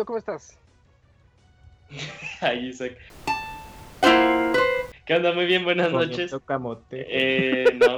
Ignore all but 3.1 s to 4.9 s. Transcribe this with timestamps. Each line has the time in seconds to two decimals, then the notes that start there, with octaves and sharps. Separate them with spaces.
3.27 A5
4.03 A#3 E4 F4 C5 F#5
4.54 B4 C5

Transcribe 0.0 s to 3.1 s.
¿cómo estás? Ay, Isaac.